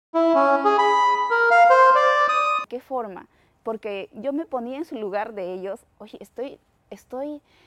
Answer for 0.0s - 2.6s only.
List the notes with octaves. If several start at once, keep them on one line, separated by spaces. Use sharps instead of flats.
E4
C#4
G#4
B5
A#4
F5
C5
D5
D#6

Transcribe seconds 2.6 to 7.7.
qué forma? Porque yo me ponía en su lugar de ellos, oye, estoy, estoy,